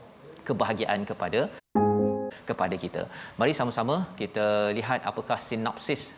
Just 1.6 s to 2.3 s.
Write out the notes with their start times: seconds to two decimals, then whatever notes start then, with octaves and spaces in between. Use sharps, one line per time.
1.75 G#2 G#4 G#5
1.99 C4